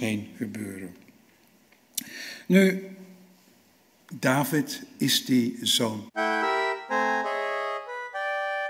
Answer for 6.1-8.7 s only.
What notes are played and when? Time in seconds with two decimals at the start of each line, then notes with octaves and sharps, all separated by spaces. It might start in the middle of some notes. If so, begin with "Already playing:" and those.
6.17 A3 E4 E5 F#5 G5 G6
6.42 G4 A#4 E5 B5 E6
6.90 A3 C4 C5 G#5 A#5
7.24 G#4 C#5 D#5 E5
7.87 B4
8.14 D5 G5